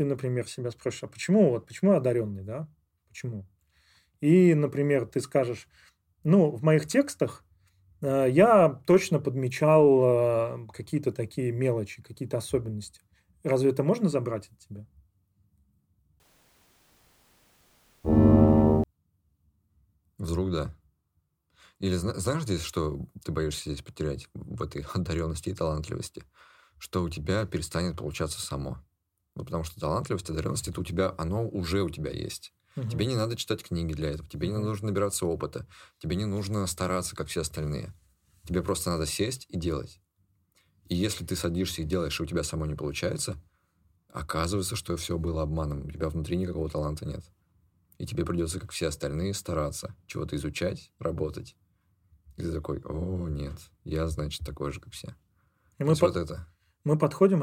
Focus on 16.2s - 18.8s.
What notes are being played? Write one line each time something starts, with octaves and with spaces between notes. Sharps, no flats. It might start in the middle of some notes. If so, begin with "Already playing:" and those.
G1 D#2 A3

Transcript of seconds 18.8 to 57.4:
Вдруг да. Или зна- знаешь здесь, что ты боишься здесь потерять в этой одаренности и талантливости? Что у тебя перестанет получаться само. Ну, потому что талантливость, одаренность, это у тебя, оно уже у тебя есть. Мгм. Тебе не надо читать книги для этого, тебе не нужно набираться опыта, тебе не нужно стараться, как все остальные. Тебе просто надо сесть и делать. И если ты садишься и делаешь, и у тебя само не получается, оказывается, что все было обманом. У тебя внутри никакого таланта нет. И тебе придется, как все остальные, стараться, чего-то изучать, работать. И ты такой, о, нет, я, значит, такой же, как все. И мы, под- вот это. мы подходим